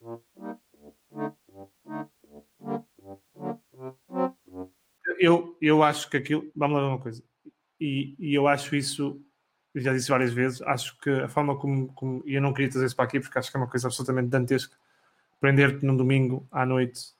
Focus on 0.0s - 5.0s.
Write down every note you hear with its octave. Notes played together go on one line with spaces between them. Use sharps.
A#2
G3 A#3 D#4
D2
D3 A3 D#4
G2
D3 A3 D#4
D2
D3 G3 A#3
G2
D3 F#3 A#3
C3
F#3 C4
F#2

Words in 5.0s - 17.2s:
eu, eu, acho que aquilo. Vamos lá ver uma coisa. E, e eu acho isso já disse várias vezes, acho que a forma como, como e eu não queria trazer isso para aqui porque acho que é uma coisa absolutamente dantesca, prender-te num domingo à noite